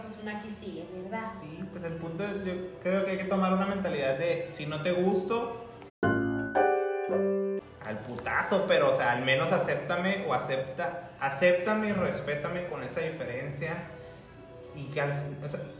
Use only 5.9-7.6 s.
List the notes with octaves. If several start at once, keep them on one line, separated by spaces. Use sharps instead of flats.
A1 F4 F5 F#6
G4 G#4 C5 D5 F#5 G5
G3 C5 D5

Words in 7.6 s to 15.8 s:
al putazo, pero o sea, al menos acéptame o acepta, acéptame y respétame con esa diferencia y que al o sea,